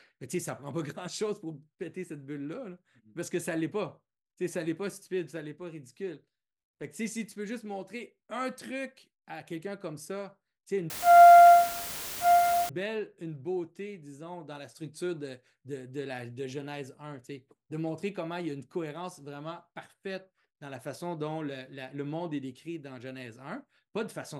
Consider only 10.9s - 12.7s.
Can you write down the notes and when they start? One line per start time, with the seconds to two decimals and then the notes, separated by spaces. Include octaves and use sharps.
11.04 F5
12.23 F5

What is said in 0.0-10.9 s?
mais tu sais, ça prend pas grand-chose pour péter cette bulle-là, mm-hmm. parce que ça l'est pas. Tu sais, ça l'est pas stupide, ça l'est pas ridicule. Fait que si tu peux juste montrer un truc à quelqu'un comme ça, sais, une